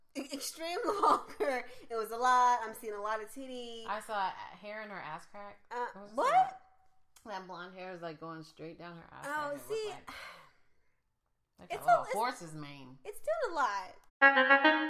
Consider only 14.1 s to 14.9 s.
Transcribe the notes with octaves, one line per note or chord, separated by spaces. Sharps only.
C#4
C4
C#4
D#4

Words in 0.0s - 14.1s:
Extreme vulgar. It was a lot. I'm seeing a lot of titty. I saw hair in her ass crack. Uh, what? That, blonde hair is like going straight down her ass. Oh, see, like, it's a, little a- it's- horse's mane. it's still a lot.